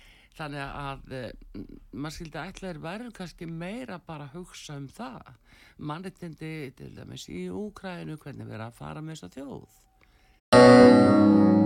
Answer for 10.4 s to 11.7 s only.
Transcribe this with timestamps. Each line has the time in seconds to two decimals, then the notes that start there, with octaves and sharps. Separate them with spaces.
10.53 B2 C#4
10.79 G#2
11.06 G#2
11.32 F#3